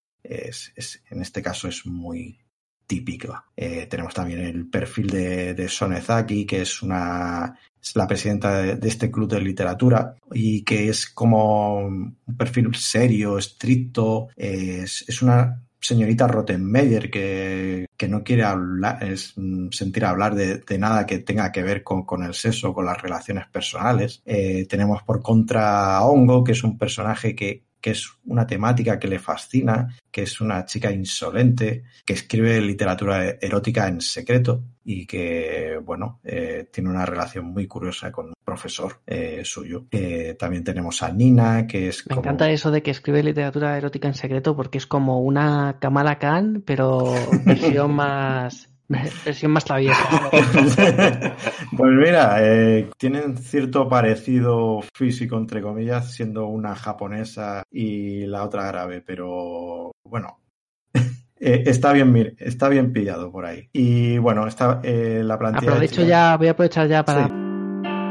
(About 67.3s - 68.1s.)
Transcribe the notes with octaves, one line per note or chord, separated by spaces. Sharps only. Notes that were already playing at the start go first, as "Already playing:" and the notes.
Already playing: G3 D4 F4
G3 D4 F4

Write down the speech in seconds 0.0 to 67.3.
Es, es en este caso es muy, típica. Eh, tenemos también el perfil de, Sonezaki, que es una la presidenta de, este club de literatura y que es como un perfil serio, estricto, es, una señorita Rottenmeier que, que, no quiere hablar, es, sentir hablar de, de, nada que tenga que ver con, con el sexo, con las relaciones personales. Eh, tenemos por contra a Hongo, que es un personaje que, que es una temática que le fascina, que es una chica insolente, que escribe literatura erótica en secreto y que, bueno, eh, tiene una relación muy curiosa con un profesor eh, suyo. Eh, también tenemos a Nina, que es... Me como... encanta eso de que escribe literatura erótica en secreto porque es como una Kamala Khan, pero versión más Versión más traviesa. pues mira, eh, tienen cierto parecido físico, entre comillas, siendo una japonesa y la otra árabe, pero bueno. eh, está bien está bien pillado por ahí y bueno está eh, la plantilla aprovecho ya voy a aprovechar ya para sí.